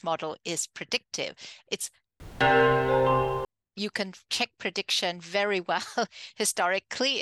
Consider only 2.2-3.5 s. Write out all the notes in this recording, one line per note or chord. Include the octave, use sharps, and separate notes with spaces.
C3 A#4 D5
C5 G#5 A#5
G4 C6